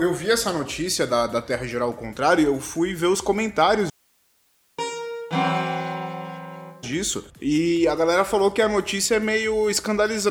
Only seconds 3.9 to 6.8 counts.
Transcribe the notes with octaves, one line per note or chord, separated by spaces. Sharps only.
A#4
E3 F#3 C4